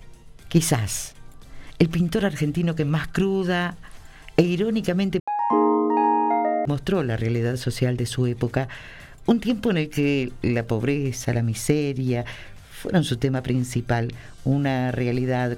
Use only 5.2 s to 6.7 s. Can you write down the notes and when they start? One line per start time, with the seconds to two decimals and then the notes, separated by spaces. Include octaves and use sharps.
5.27 G#5
5.39 A#5
5.50 A#3 D#4 G#4 C6
5.90 A#5
5.97 G#5
6.04 A#5
6.31 F5
6.45 D#5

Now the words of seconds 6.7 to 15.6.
mostró la realidad social de su época, un tiempo en el que la pobreza, la miseria, fueron su tema principal, una realidad